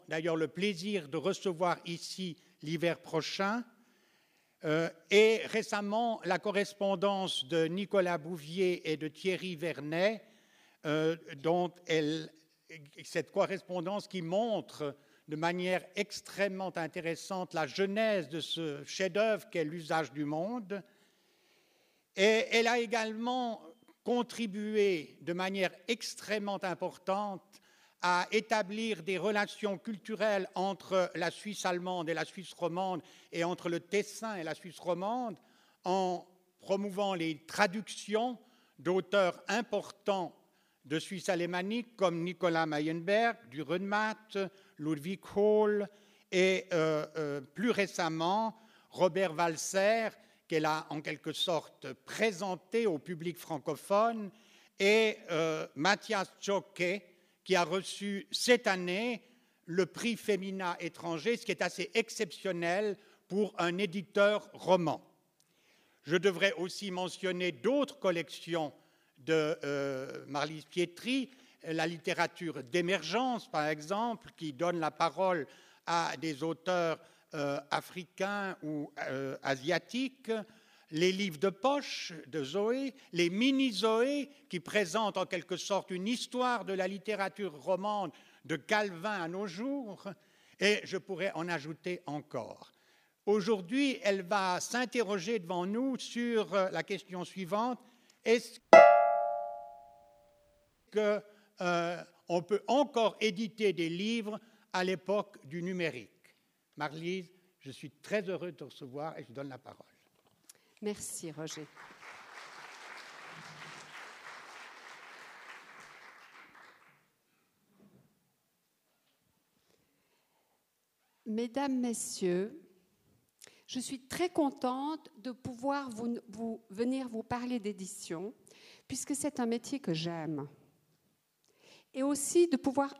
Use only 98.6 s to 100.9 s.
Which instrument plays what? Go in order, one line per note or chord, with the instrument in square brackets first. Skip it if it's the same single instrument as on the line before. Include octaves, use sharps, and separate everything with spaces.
[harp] D5 F5 G#5 [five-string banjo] E5